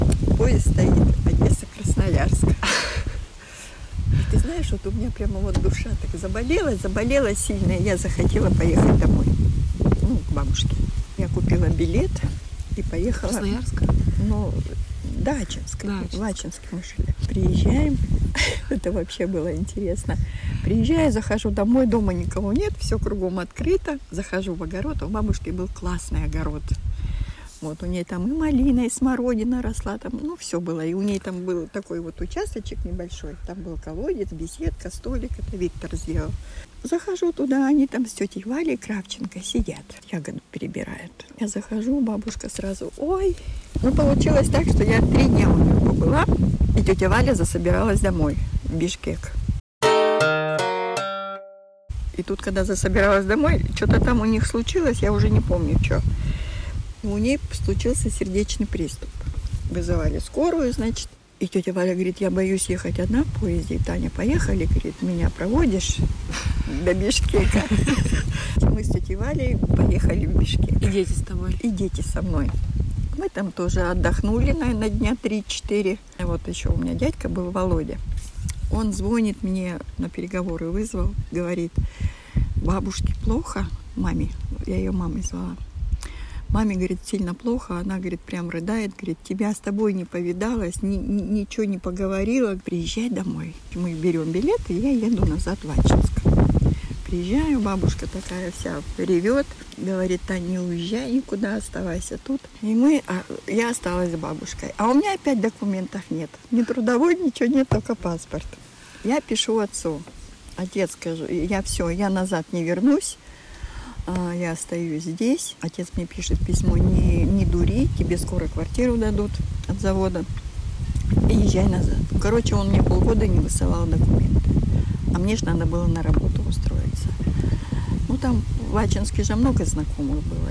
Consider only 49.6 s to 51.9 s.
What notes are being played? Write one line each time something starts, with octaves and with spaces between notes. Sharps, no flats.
A3 D#4 G4
D#3
F#3 A#3
G3